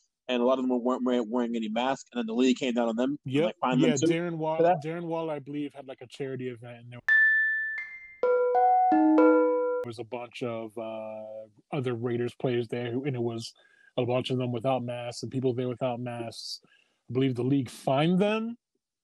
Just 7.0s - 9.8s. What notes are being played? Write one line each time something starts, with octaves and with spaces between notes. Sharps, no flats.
A6
C7
B4
F#5
D#4
B4